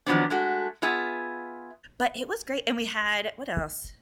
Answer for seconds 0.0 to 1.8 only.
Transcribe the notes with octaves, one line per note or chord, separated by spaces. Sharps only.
D#3 F3 F#3 B3 C4 D4
G#3 A3 F#4
B3 F4 G#4 E5